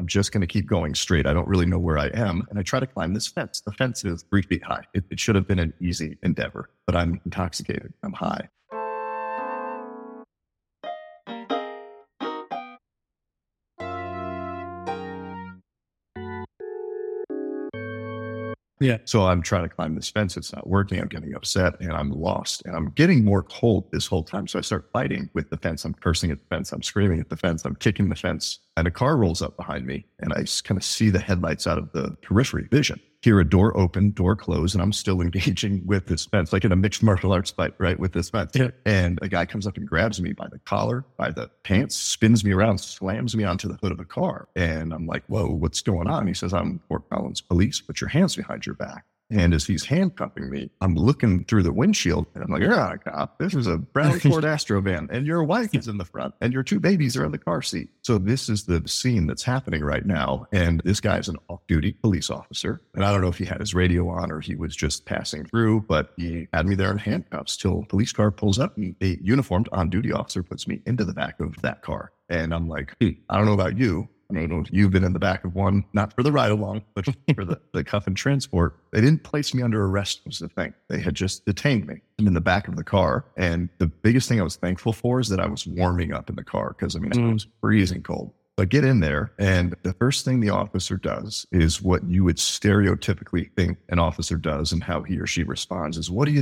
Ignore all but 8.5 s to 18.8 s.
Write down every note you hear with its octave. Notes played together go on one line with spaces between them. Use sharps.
A3 C5 A5
B3 C#4
D#5 F5
G3 A#3
C4 G#4 A#4 D#5 F5
C4 D#4 F#4 A4 A#4
B3 F5 G5
F#2 F4 E5 F5
D#3 G#4 A#4 G5
F#2 A3 F#4 F#5 A5 B5
F#4 G#4 A4
C#4 D#4 F#4 G#4
G#2 B3 A4 C#5 C#6 G6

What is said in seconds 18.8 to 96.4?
Yeah. So I'm trying to climb this fence. It's not working. I'm getting upset and I'm lost and I'm getting more cold this whole time. So I start fighting with the fence. I'm cursing at the fence. I'm screaming at the fence. I'm kicking the fence and a car rolls up behind me and I kind of see the headlights out of the periphery vision. Hear a door open, door close, and I'm still engaging with this fence, like in a mixed martial arts fight, right? With this fence. Yeah. And a guy comes up and grabs me by the collar, by the pants, spins me around, slams me onto the hood of the car. And I'm like, whoa, what's going on? He says, I'm Fort Collins police. Put your hands behind your back. And as he's handcuffing me, I'm looking through the windshield and I'm like, you're not a cop. This is a brown Ford Astro van and your wife is in the front and your two babies are in the car seat. So this is the scene that's happening right now. And this guy's an off duty police officer. And I don't know if he had his radio on or he was just passing through, but he had me there in handcuffs till police car pulls up and a uniformed on duty officer puts me into the back of that car. And I'm like, hmm, I don't know about you, I don't know you've been in the back of one, not for the ride along, but for the, the cuff and transport. They didn't place me under arrest, was the thing. They had just detained me. I'm in the back of the car. And the biggest thing I was thankful for is that I was warming up in the car because I mean, it mm. was freezing cold. I get in there, and the first thing the officer does is what you would stereotypically think an officer does and how he or she responds is, What are you